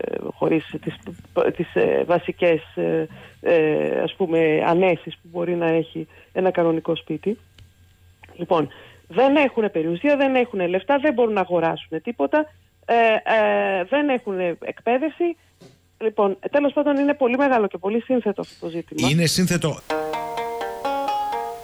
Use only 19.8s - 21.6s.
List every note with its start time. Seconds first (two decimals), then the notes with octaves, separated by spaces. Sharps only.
19.90 D#3
20.13 A#3
20.37 A#3
20.61 G3
20.85 C#4
21.08 G#4
21.32 A#3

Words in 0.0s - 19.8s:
χωρίς τις, τις ε, βασικές ε, ε, ας πούμε ανέσεις που μπορεί να έχει ένα κανονικό σπίτι. Λοιπόν, δεν έχουν περιουσία, δεν έχουν λεφτά, δεν μπορούν να αγοράσουν τίποτα, ε, ε, δεν έχουν εκπαίδευση. Λοιπόν, τέλος πάντων είναι πολύ μεγάλο και πολύ σύνθετο αυτό το ζήτημα. Είναι σύνθετο.